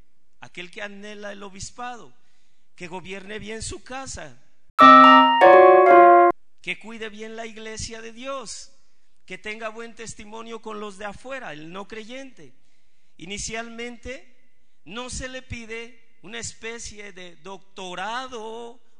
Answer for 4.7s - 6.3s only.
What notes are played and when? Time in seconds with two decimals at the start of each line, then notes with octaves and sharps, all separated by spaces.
4.79 C4 D#5 D6 E6
5.04 A#5
5.41 F4 C#5 D5 F#5
5.53 F#4
5.86 F4 C#5 F5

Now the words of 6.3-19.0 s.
que cuide bien la iglesia de Dios, que tenga buen testimonio con los de afuera, el no creyente. Inicialmente no se le pide una especie de doctorado